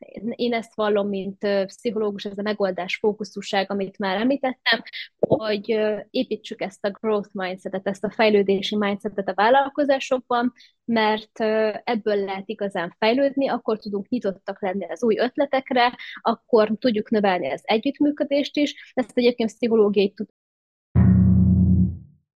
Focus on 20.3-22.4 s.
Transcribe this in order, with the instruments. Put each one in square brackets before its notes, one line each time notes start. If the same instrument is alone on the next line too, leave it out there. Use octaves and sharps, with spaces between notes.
[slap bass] F2 A#2 D3 F#3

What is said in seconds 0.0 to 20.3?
én ezt vallom, mint pszichológus, ez a megoldás fókuszúság, amit már említettem, hogy építsük ezt a growth mindsetet, ezt a fejlődési mindsetet a vállalkozásokban, mert ebből lehet igazán fejlődni, akkor tudunk nyitottak lenni az új ötletekre, akkor tudjuk növelni az együttműködést is. Ezt egyébként pszichológiai